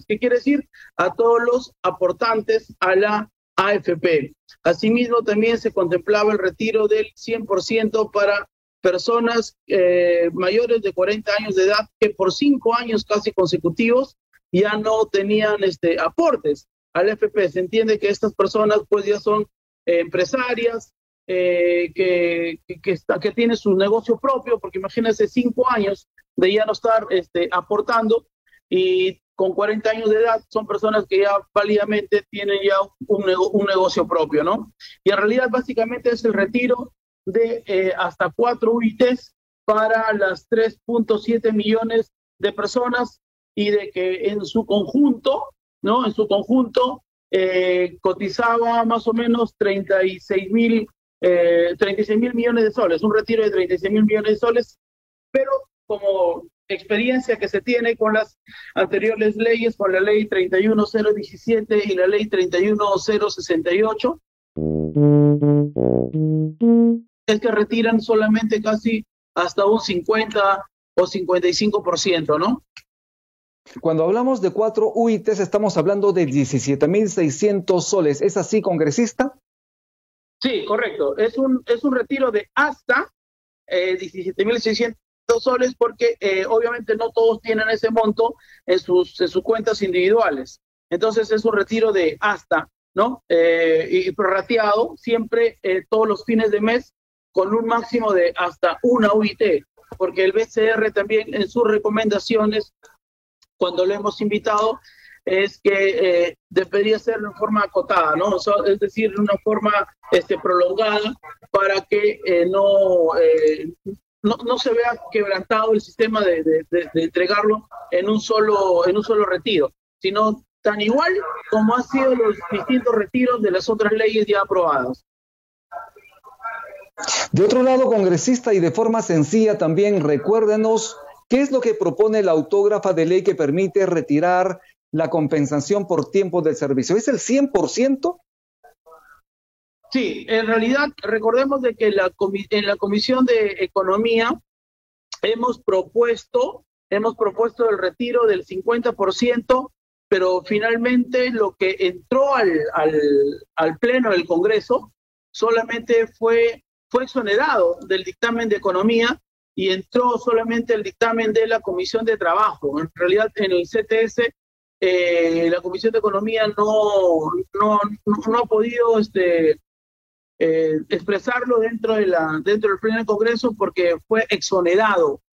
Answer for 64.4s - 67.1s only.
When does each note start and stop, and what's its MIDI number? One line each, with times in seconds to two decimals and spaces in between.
64.57 64.86 39
64.96 65.33 50
65.41 65.63 50
65.76 66.03 35
66.14 66.45 51
66.62 66.92 58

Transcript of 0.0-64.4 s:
¿Qué quiere decir? A todos los aportantes a la AFP. Asimismo, también se contemplaba el retiro del 100% para personas eh, mayores de 40 años de edad que por cinco años casi consecutivos ya no tenían este, aportes al AFP. Se entiende que estas personas pues ya son eh, empresarias, eh, que, que, que, tienen su negocio propio, porque imagínense cinco años de ya no estar este, aportando y con 40 años de edad son personas que ya válidamente tienen ya un, negocio propio, ¿no? Y en realidad básicamente es el retiro de eh, hasta cuatro UITs para las 3.7 millones de personas y de que en su conjunto, ¿no? En su conjunto eh, cotizaba más o menos 36 mil eh, 36 mil millones de soles, un retiro de 36 mil millones de soles, pero como experiencia que se tiene con las anteriores leyes, con la ley 31017 y la ley 31068,